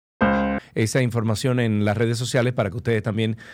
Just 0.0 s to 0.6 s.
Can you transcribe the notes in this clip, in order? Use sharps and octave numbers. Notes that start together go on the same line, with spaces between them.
C#2 C5